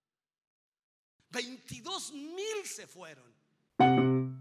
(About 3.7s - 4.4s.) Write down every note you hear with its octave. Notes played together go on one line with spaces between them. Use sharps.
C3 F#5
C3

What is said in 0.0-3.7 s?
22 mil se fueron.